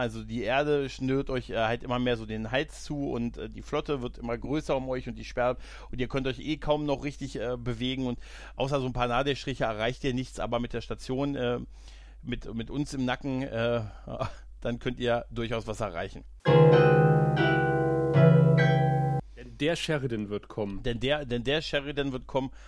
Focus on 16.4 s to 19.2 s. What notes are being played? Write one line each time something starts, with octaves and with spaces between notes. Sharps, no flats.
C#2 D#3 G#4 C5 G#6
F#4 A4 D#5 F#5 G5 E6
E4 F#4 G4 F#5 G5
C#3 E3 B4 E5
G5 G6 G#6 B6 C#7